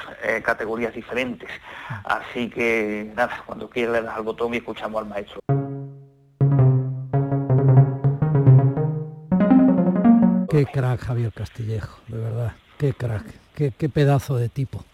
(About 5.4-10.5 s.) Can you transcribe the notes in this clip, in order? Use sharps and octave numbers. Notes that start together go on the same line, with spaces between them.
C#3
C#3
C#3
C3
C#3
C#3
C3
C#3
C3
C#3
C#3
D#3
C#3
C3
C#3
D#3
F#3
G#3
C4
G#3
F#3
F3
F#3
G#3
A#3
F#3